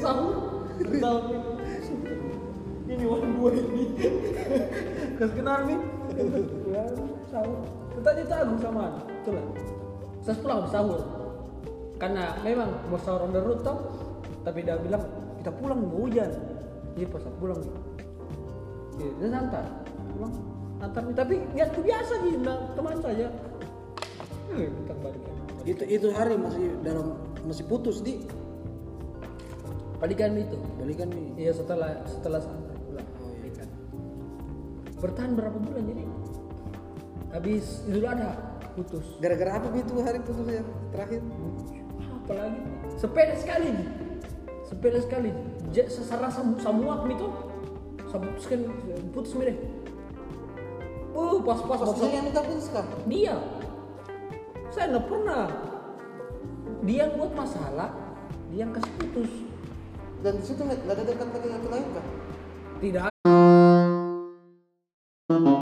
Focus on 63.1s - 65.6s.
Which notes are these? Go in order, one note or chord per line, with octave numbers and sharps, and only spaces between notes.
F3
E3
C#3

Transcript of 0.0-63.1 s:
sahur. Ini orang dua ini. Kas kenal nih. Ya sahur. Tadi itu aku sama betul lah saya pulang sahur. Karena memang mau sahur on the road tapi dia bilang kita pulang mau hujan jadi pas aku pulang nih. Ya, dia santai pulang? Antar nih. Tapi niatku biasa nih nah, teman saja eh, kita balik Itu itu hari masih dalam masih putus di. Balikan itu. Balikan nih. iya setelah setelah santai pulang. Oh iya. Bertahan berapa bulan jadi? Habis idul adha putus. Gara-gara apa itu hari putus yang terakhir? apalagi sepele sekali sepele sekali Sam- samuak itu samu sekian putus mi deh. Oh pas pas Pas. Yang minta putus kan? dia. Saya nggak pernah. Dia yang buat masalah dia yang kasih putus. Dan di situ nggak ada dekat lagi laki lain kan? tidak